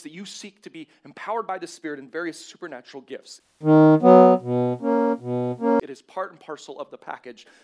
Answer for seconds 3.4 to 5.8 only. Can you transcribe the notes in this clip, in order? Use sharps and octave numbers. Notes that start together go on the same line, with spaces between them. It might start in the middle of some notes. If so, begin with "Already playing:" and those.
D#3
F#3 B3
B2
A#3 C#4
B2
A#3 C#4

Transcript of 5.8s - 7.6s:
It is part and parcel of the package.